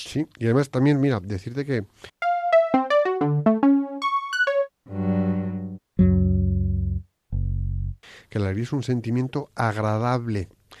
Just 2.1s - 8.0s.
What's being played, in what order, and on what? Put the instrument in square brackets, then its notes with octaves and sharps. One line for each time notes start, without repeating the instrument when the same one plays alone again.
[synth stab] F5
E5
C4
D5
F#4
D3
A3
C#4
C#6
F#6
C#5
[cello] G2 F#3
[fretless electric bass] C#2 F#2 F#3
F#1